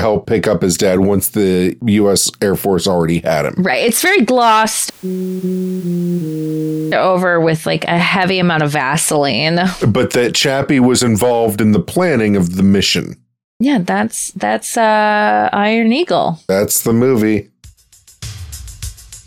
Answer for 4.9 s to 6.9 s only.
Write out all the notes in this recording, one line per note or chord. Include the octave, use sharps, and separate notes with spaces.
F#3
F#3
F3
D#3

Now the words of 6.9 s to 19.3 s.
over with like a heavy amount of Vaseline. But that Chappy was involved in the planning of the mission. Yeah, that's that's uh Iron Eagle. That's the movie.